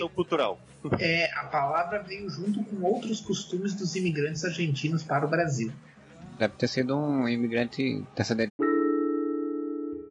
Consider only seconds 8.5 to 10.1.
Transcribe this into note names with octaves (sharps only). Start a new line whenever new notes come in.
D4 E4 G#4 A4 E6 A#6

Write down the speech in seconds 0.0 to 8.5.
veio, cultural. É, a palavra veio junto com outros costumes dos imigrantes argentinos para o Brasil. Deve ter sido um imigrante descendente